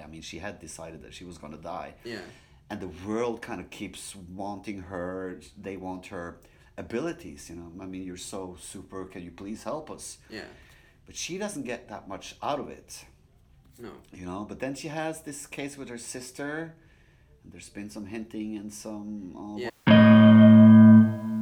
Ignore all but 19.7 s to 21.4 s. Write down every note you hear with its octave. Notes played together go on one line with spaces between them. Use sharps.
A2 D#5